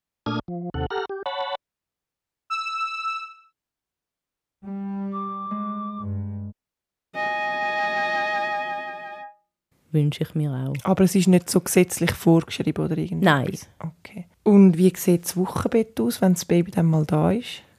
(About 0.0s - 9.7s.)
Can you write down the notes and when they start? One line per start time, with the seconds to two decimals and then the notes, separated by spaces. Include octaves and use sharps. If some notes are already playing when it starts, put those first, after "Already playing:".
0.26 A#2 A3 D4 D#6 F6 G#6
0.48 F3
0.74 D#2 C3 A4 F#5
0.91 G4 A4 F#5 A#5 F6
1.09 G4
1.26 C#5 F#5 A5 B5
2.50 E6
4.65 G3
5.12 D6
5.51 G#3
5.99 G2
7.15 D#5 G#5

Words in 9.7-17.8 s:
wünsche ich mir auch. Aber es ist nicht so gesetzlich vorgeschrieben oder irgendwas? Nein. Okay. Und wie sieht das Wochenbett aus, wenn das Baby dann mal da ist?